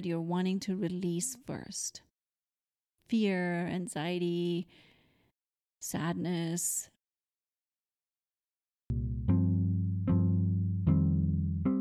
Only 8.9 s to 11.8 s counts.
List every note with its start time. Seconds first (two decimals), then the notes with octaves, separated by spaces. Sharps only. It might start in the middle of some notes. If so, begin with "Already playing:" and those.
Already playing: C2 A#2 G3
9.28 G2 F3 C4
10.08 G2 F3 C4
10.87 F2 D#3 G3 C4
11.65 G3 C4